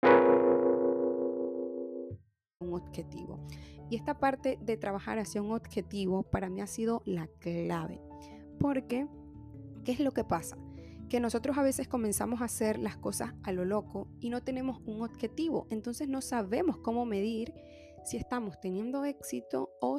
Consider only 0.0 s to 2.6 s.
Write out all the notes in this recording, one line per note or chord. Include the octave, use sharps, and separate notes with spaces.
C4 F4 G#4 A#4 B4 C#5